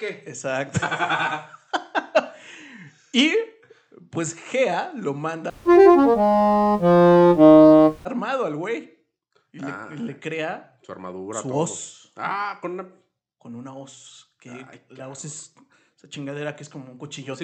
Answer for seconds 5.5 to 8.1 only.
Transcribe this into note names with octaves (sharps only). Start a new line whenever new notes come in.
F4
G4
F4
C#4
A#3
G#3
F3
D#3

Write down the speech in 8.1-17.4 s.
armado al güey. Y, le- Ah. le, crea Su armadura. su todo. hoz Ah, con una... con una hoz. Que Ay, la hoz es esa chingadera que es como un cuchillote.